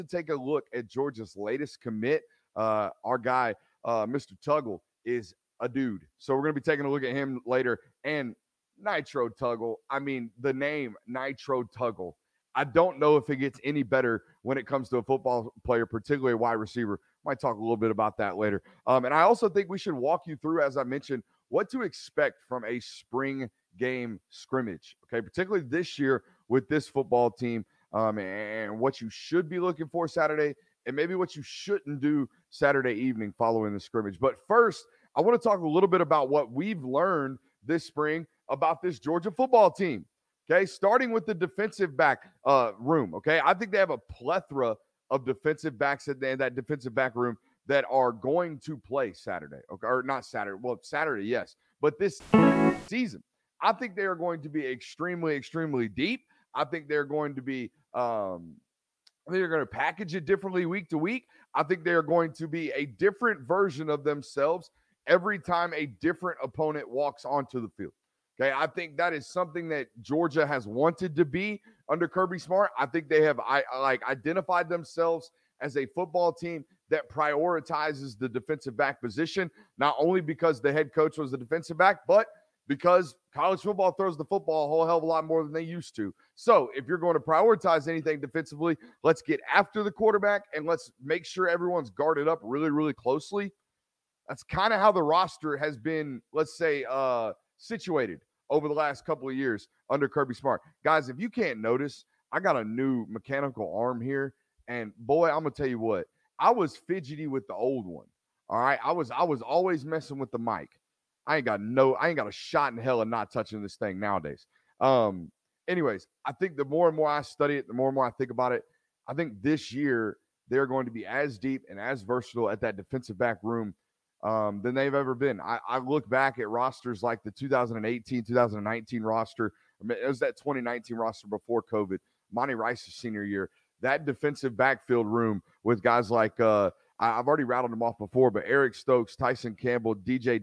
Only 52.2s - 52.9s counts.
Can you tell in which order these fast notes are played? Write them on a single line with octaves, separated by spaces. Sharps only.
A3 E3 C#4 E4 F#4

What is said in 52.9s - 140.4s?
season, I think they are going to be extremely, extremely deep. I think they're going to be. Um, I think they're going to package it differently week to week. I think they are going to be a different version of themselves every time a different opponent walks onto the field. Okay, I think that is something that Georgia has wanted to be under Kirby Smart. I think they have I like identified themselves as a football team that prioritizes the defensive back position, not only because the head coach was the defensive back, but because college football throws the football a whole hell of a lot more than they used to. So, if you're going to prioritize anything defensively, let's get after the quarterback and let's make sure everyone's guarded up really, really closely. That's kind of how the roster has been, let's say, uh, situated over the last couple of years under Kirby Smart. Guys, if you can't notice, I got a new mechanical arm here. And boy, I'm gonna tell you what, I was fidgety with the old one. All right. I was I was always messing with the mic. I ain't got no, I ain't got a shot in hell of not touching this thing nowadays. Um, anyways, I think the more and more I study it, the more and more I think about it, I think this year they're going to be as deep and as versatile at that defensive back room um, than they've ever been. I, I, look back at rosters like the 2018, 2019 roster. I mean, it was that 2019 roster before COVID. Monty Rice's senior year. That defensive backfield room with guys like uh, I, have already rattled them off before, but Eric Stokes, Tyson Campbell, DJ